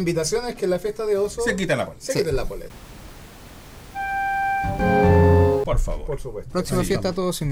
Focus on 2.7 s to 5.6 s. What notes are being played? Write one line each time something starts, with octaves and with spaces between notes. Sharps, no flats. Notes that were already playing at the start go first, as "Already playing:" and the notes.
G5
G1 D3 G3
C#3 F#3 A3 G#4 C5 G5
F2 D3 A5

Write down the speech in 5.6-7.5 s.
Por favor. Por supuesto. Próxima Sí, fiesta todos sin.